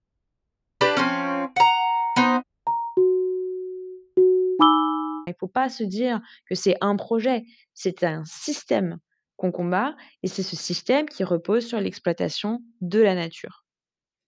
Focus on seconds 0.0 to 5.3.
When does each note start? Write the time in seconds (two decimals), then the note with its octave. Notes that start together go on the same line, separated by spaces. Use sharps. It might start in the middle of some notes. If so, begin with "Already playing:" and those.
0.81 D4 G4 B4 A5
0.97 F3 C4 C#4
1.56 F#5 A#5
2.16 B3 D#4 C5
2.67 A#5
2.97 F#4
4.17 F#4
4.59 D#4 G#5 B5 D6 E6 G7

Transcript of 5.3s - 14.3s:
Il faut pas se dire que c'est un projet, c'est un système qu'on combat et c'est ce système qui repose sur l'exploitation de la nature.